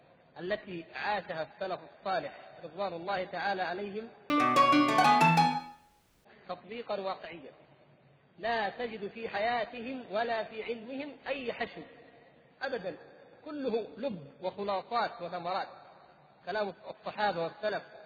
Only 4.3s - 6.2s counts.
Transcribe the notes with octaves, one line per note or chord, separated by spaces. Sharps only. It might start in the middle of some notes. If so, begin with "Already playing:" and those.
Already playing: D4 D5
B2
B2 C#5
D4
A3
F#5
B3 G#5
E3 A5
B3 G#5